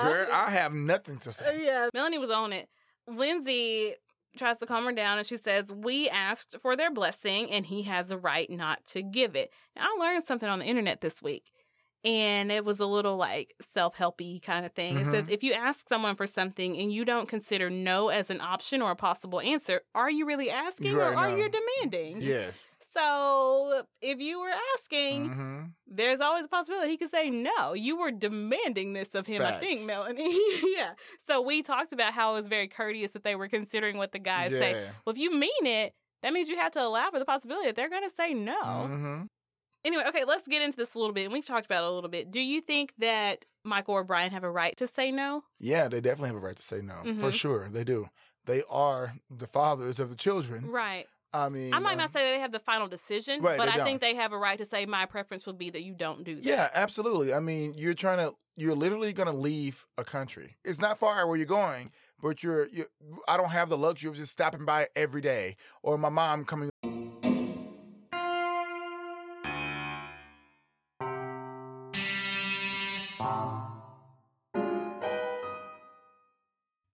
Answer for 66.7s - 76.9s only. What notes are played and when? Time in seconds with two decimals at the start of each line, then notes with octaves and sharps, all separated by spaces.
66.84 A#2
67.23 F2 G#2 B2 G#3 B3 D4
68.13 F4
69.44 D2 D#7
71.00 C3 G4 F#5
71.95 G3
73.20 A2 C3
74.54 F#3 G#3 D4 F4
75.01 A#4 B4 D#5 G5
75.43 D#6